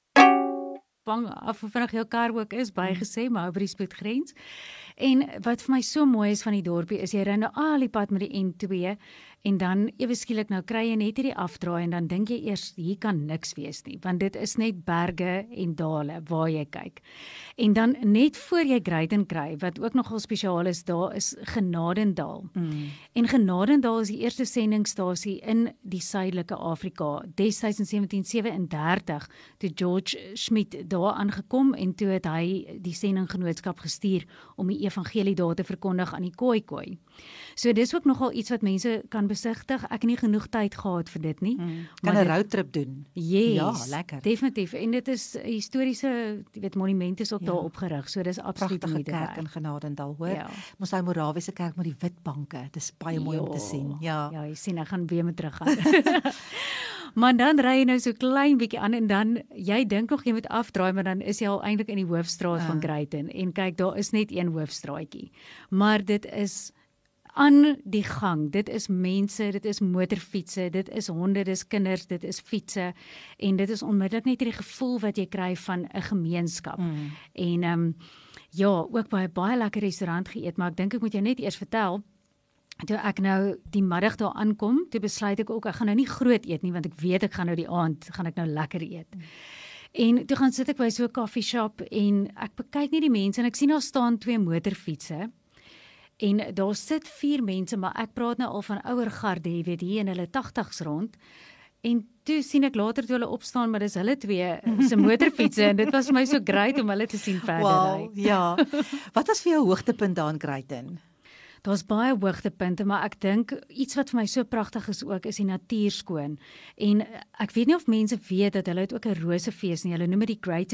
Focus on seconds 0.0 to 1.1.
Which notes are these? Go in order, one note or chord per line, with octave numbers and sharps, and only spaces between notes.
C#4 F#4 G4